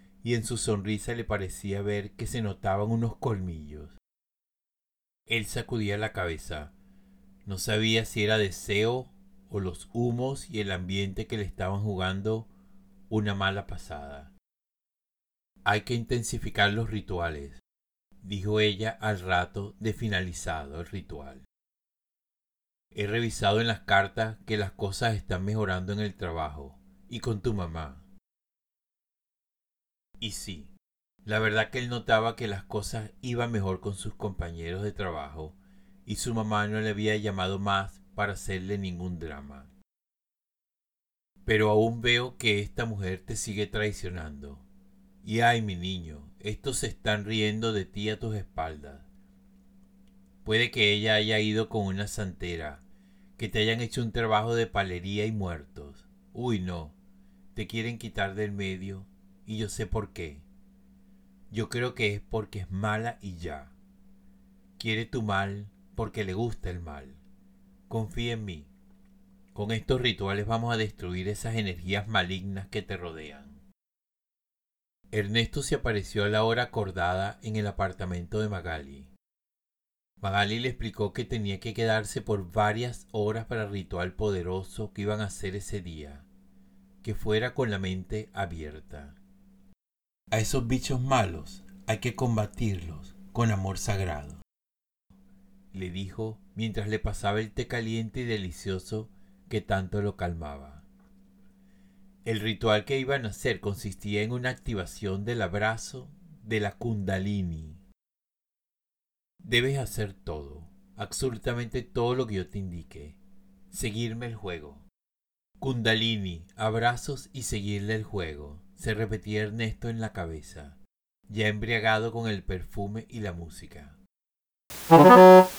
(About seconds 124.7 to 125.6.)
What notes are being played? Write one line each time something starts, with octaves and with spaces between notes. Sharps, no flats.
E3
D3
F#3
B3
F#3